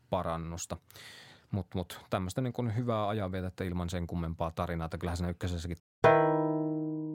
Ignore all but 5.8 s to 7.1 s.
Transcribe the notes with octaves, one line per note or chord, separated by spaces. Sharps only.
D#3 E4 B4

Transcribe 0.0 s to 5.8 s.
parannusta. Mutta mut, tämmöistä niin hyvää ajanvietettä ilman sen kummempaa tarinaa. Että kyllähän siinä ykkösessäkin